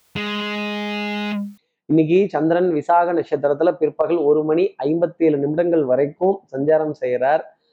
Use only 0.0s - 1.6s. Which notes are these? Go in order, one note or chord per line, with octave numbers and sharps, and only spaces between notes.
G#3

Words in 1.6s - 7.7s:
இன்னைக்கு சந்திரன் விசாக நட்சத்திரத்துல பிற்பகல் ஒரு மணி ஐம்பத்தி ஏழு நிமிடங்கள் வரைக்கும் சஞ்சாரம் செய்கிறார்.